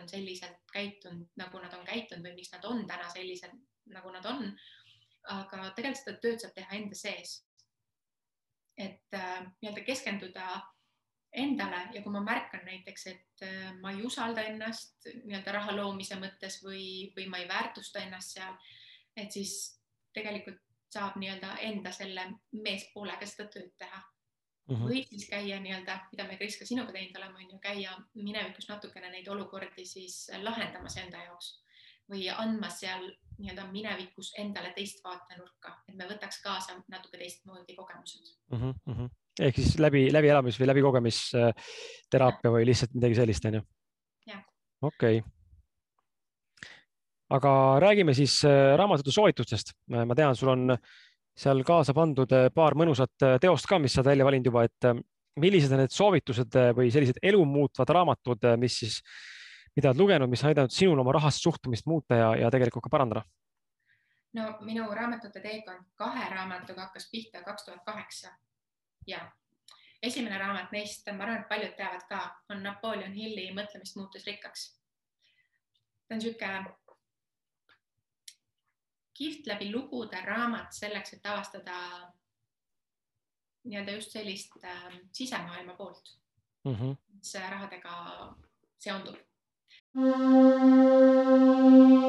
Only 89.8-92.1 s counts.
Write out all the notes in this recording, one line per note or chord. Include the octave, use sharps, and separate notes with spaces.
C4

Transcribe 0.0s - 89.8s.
on selliselt käitunud, nagu nad on käitunud või miks nad on täna sellised, nagu nad on. aga tegelikult seda tööd saab teha enda sees. et äh, nii-öelda keskenduda endale ja kui ma märkan näiteks, et äh, ma ei usalda ennast nii-öelda raha loomise mõttes või, või ma ei väärtusta ennast seal, et siis tegelikult saab nii-öelda enda selle meespoolega seda tööd teha mm. -hmm. või siis käia nii-öelda, mida me Kris ka sinuga teinud oleme, on ju käia minevikus natukene neid olukordi siis lahendamas enda jaoks või andmas seal nii-öelda minevikus endale teist vaatenurka, et me võtaks kaasa natuke teistmoodi kogemused mm. -hmm. ehk siis läbi, läbielamis või läbikogemisteraapia või lihtsalt midagi sellist, on ju? okei okay. aga räägime siis äh, raamatute soovitustest. Äh, ma tean, sul on seal kaasa pandud äh, paar mõnusat teost ka, mis sa oled välja valinud juba, et millised on need soovitused või sellised elu muutvad raamatud, mis siis mida oled lugenud, mis aidanud sinul oma rahast suhtumist muuta ja, ja tegelikult ka parandada? no minu raamatute teekond kahe raamatuga hakkas pihta kaks tuhat kaheksa ja esimene raamat neist, ma arvan, et paljud teavad ka, on Napoleon Hilli Mõtlemist muutus rikkaks. ta on niisugune kihvt läbi lugude raamat selleks, et avastada nii-öelda just sellist äh, sisemaailma poolt mm, -hmm. mis rahadega seondub